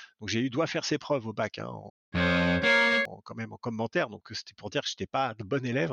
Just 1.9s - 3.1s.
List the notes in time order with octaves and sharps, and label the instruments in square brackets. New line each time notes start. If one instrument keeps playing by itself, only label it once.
[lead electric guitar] F2 [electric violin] C5 C#5
[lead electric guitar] A#3 [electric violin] C#5 C7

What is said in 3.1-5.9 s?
quand même en commentaire. Donc c'était pour dire que j'étais pas de bon élève.